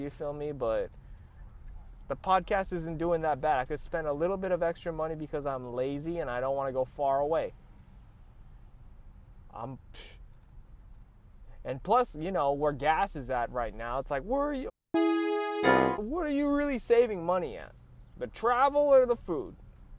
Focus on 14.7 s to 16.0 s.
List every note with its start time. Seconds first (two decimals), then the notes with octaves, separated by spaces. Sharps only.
14.94 E4 G#4
15.63 C2 B3 C4 F4